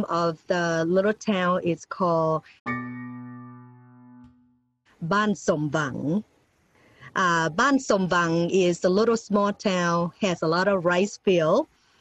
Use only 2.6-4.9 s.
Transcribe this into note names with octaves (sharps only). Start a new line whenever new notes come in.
B2 D6 A6 A#6 C#7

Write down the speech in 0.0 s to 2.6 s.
of the little town is called